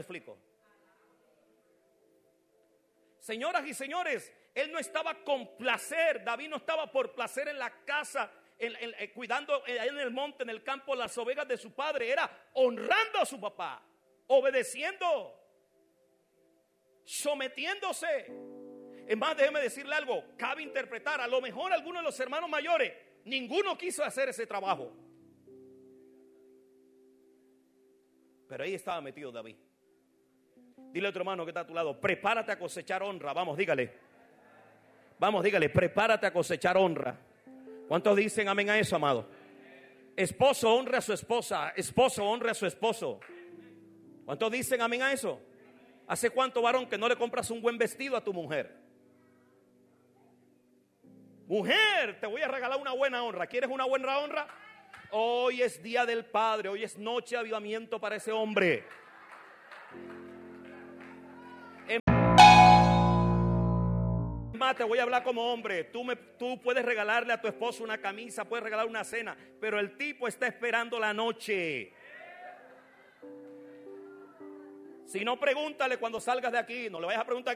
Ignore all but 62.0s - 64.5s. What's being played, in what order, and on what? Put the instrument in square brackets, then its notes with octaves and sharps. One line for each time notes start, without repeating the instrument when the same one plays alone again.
[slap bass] A#1
[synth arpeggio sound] F#5 G#5